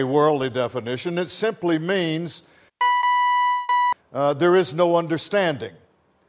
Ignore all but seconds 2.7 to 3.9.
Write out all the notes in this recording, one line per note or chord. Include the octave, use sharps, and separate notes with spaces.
B5
B5
B5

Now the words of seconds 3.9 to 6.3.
uh, there is no understanding.